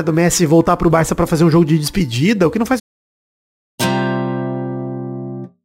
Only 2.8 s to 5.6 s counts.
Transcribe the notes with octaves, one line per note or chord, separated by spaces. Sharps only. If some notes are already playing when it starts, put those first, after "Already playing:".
C3 G3 F4 C5 E5 A#5